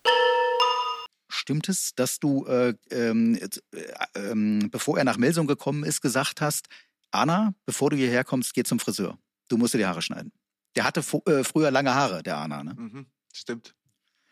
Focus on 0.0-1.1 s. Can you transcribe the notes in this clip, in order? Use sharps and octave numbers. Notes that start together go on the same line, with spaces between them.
A#4 B4 A#5 A6 G7
B5 D#6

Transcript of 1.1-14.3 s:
Stimmt es, dass du, äh, ähm, äh, äh, bevor er nach Melsung gekommen ist, gesagt hast, Anna, bevor du hierher kommst, geh zum Friseur. Du musst dir die Haare schneiden. Der hatte äh, früher lange Haare, der Anna, ne? Mhm, stimmt.